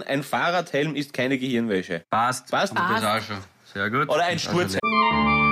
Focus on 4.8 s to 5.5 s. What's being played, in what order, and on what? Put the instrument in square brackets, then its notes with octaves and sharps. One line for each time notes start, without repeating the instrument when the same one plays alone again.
[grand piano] A3 [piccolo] D6
[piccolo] C6
A#5
[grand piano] D2 [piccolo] C6
[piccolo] D6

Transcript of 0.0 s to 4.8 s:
Ein Fahrradhelm ist keine Gehirnwäsche. Passt. Passt. Das ist auch schon. Sehr gut. Oder ein Das ist Sturzhelm.